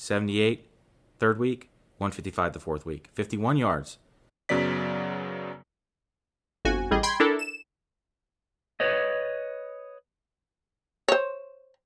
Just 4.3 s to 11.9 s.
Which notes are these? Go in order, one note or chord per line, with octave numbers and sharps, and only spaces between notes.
F#2 C#3 F#3 B3 D5 B6
G1 F2 F#4 G#5
A1 G3 G#4 D#5
G5 B5 C6 G#6
D4 E4 A4 A#4
E7
B4 C#5 D#5
C5 C#5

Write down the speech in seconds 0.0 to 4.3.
78 third week, 155 the fourth week. 51 yards